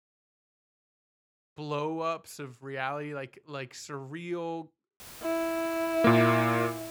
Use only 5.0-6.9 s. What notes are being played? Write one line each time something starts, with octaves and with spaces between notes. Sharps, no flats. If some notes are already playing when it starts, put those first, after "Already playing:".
E4
A#2 A#3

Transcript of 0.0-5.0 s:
blow ups of reality, like like surreal,